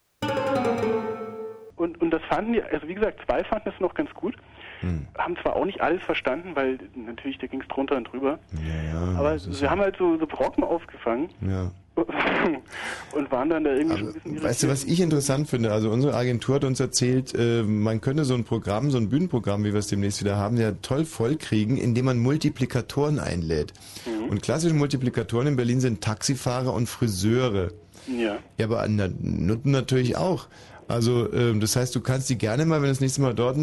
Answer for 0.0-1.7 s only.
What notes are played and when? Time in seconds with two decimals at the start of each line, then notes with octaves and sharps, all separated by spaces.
0.22 D4
0.28 C#4
0.37 C4
0.47 C#4
0.55 B3
0.65 A#3
0.78 A#3
0.83 A3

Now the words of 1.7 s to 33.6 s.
Und, und das fanden die, also wie gesagt, zwei fanden das noch ganz gut, Hm. haben zwar auch nicht alles verstanden, weil natürlich da ging es drunter und drüber, Ja, ja. aber sie haben halt so, so Brocken aufgefangen ja. und waren dann da irgendwie schon ein bisschen Weißt du, was ich interessant finde? Also unsere Agentur hat uns erzählt, äh, man könnte so ein Programm, so ein Bühnenprogramm, wie wir es demnächst wieder haben, ja toll vollkriegen, indem man Multiplikatoren einlädt. Mhm. Und klassische Multiplikatoren in Berlin sind Taxifahrer und Friseure. Ja. Ja, aber an der Nutten natürlich auch. Also ähm, das heißt, du kannst die gerne mal, wenn du das nächste Mal dort